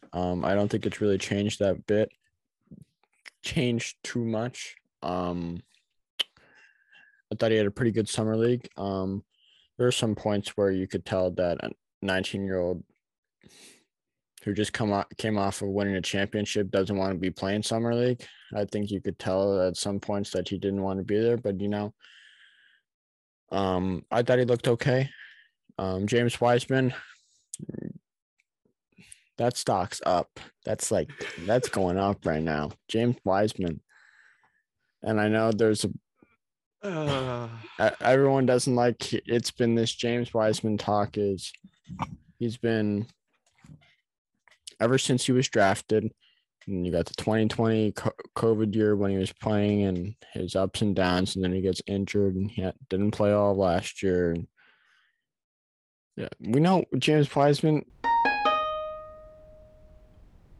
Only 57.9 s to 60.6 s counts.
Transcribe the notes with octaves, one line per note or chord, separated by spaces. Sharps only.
A#5
G#5
D#5